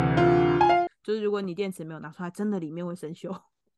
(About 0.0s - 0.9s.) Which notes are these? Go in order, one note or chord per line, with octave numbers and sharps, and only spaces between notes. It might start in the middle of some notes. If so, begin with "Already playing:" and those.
Already playing: D2 C3 E3
F4
G#5
F5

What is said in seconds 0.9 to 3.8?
就是如果你电池没有拿出来，真的里面会生锈。